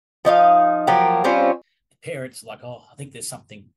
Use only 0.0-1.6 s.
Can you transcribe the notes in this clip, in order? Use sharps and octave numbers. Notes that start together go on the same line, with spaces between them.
F3 D#4 C#5 F5
F3 F#3 A#3 G4
G3 C4 C#4 F4